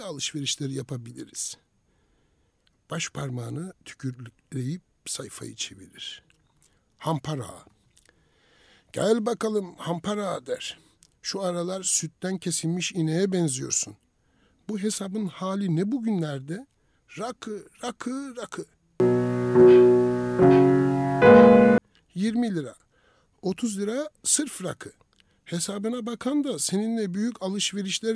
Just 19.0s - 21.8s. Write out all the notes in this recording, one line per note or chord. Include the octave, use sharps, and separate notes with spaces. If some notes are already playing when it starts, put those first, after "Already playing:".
Already playing: B2 F#3
B2 F#3
C#3 F#3
A#2 G#3 B4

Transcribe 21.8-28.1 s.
20 lira. 30 lira sırf rakı. Hesabına bakan da seninle büyük alışverişler